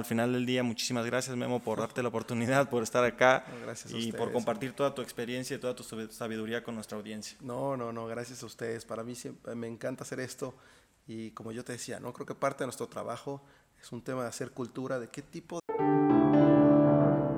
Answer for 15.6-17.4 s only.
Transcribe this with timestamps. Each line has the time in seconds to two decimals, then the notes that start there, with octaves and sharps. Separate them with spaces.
15.69 A4
15.79 D3 G4
15.95 D3
16.10 D2 E4
16.25 D3
16.33 D4
16.40 D2 E4
16.55 D2
16.70 D3 E4
16.86 D2
17.00 C2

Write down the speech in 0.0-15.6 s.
final del día, muchísimas gracias Memo por darte la oportunidad, por estar acá y por compartir toda tu experiencia y toda tu sabiduría con nuestra audiencia. No, no, no, gracias a ustedes. Para mí siempre, me encanta hacer esto y como yo te decía, no creo que parte de nuestro trabajo es un tema de hacer cultura, de qué tipo